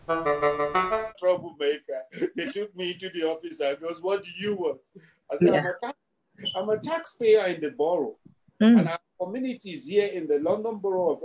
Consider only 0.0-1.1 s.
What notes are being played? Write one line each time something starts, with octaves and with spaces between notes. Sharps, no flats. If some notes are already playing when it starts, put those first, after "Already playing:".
E3
D3
D3
D3
F#3
A3